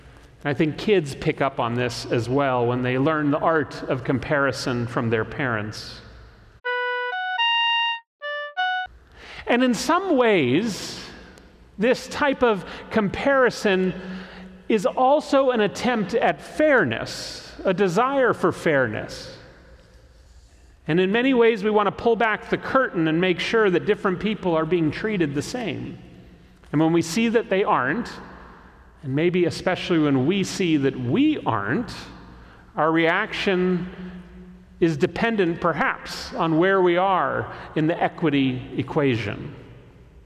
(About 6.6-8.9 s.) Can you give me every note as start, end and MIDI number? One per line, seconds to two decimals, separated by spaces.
6.65 7.09 71
7.12 7.34 78
7.38 7.94 82
8.22 8.47 74
8.58 8.84 78